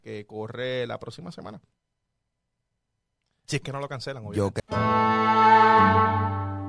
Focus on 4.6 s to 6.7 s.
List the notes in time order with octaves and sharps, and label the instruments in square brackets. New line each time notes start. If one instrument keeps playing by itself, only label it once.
[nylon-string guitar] A2 B4 D#5 [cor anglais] A3 [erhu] A4
[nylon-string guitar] G2